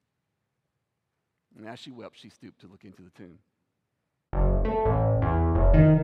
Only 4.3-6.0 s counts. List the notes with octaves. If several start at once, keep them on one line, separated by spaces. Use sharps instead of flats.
F#1
A3
A1
E2
F1
D#3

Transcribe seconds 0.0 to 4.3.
And as she wept, she stooped to look into the tomb.